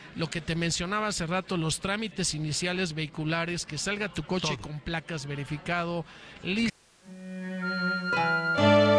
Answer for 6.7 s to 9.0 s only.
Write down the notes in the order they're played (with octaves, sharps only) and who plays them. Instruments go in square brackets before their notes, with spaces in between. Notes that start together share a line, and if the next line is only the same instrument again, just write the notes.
[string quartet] F#3
[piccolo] F6
[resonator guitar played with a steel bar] E3 B4
[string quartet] G#2 [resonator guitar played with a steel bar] D4 [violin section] A4 D5 E5